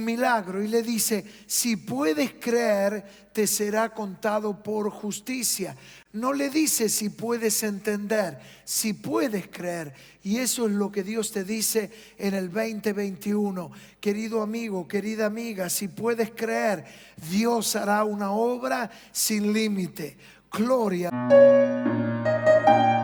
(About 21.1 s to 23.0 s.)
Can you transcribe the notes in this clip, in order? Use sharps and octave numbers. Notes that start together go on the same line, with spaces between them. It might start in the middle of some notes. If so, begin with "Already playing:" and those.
Already playing: B2
C#5
A#2
D#5
D#5
A#2 G5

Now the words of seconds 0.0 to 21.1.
milagro y le dice, si puedes creer, te será contado por justicia. No le dice si puedes entender, si puedes creer. Y eso es lo que Dios te dice en el 2021. Querido amigo, querida amiga, si puedes creer, Dios hará una obra sin límite. Gloria